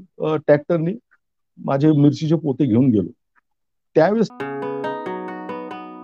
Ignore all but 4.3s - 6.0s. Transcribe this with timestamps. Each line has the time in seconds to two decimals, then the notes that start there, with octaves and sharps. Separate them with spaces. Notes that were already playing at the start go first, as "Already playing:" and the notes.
Already playing: B3
4.40 C#3
4.62 B3
4.84 D#4
5.06 F#3
5.28 F#4
5.49 B3
5.71 B3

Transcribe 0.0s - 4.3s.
ट्रॅक्टरनी माझे मिरचीचे पोते घेऊन गेलो. त्यावेळेस